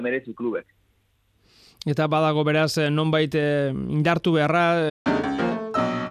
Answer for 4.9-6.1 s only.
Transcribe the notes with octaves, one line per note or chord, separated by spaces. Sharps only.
E2 C#3 G3 A3 D4 D#4
C#2
D#2 F3 A#3
A3
A#1 B2 F#3 D#5 E6